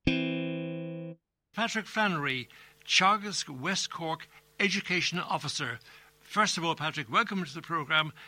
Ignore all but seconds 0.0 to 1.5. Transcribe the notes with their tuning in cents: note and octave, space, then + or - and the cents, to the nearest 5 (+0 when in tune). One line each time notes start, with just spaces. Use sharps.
E3 +0 C4 +0